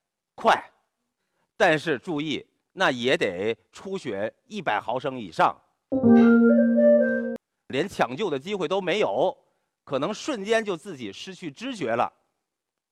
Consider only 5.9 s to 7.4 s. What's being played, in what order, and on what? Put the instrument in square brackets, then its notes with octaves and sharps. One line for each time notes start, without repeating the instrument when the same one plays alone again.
[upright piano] C4
[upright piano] A#3 [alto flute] G4
[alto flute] A#4
A#4
D5
C5
D5
C5